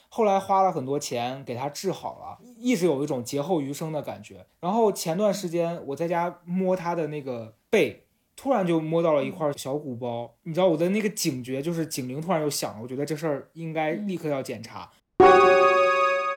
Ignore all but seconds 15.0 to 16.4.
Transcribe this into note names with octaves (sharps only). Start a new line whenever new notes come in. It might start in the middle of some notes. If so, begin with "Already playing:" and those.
F#4 G4 C#5 D#6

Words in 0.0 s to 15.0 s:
后来花了很多钱给它治好了，一直有一种劫后余生的感觉。然后前段时间我在家摸它的那个背。突然就摸到了一块小鼓包，你知道我的那个警觉就是警铃突然又响了，我觉得这事儿应该立刻要检查。